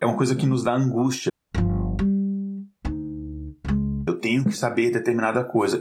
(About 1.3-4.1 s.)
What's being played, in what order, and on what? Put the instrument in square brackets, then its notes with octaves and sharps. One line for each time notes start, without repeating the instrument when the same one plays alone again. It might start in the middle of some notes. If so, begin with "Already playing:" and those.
[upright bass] G1 F3
G3
D2 D#4
C#2 G#3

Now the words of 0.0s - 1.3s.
É uma coisa que nos dá angústia.